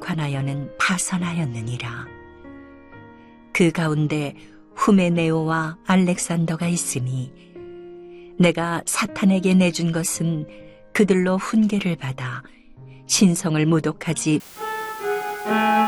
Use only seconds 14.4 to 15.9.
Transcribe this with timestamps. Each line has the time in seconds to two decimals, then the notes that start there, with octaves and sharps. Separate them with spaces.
14.58 A4
15.00 G#4 F#5
15.46 A3 G#5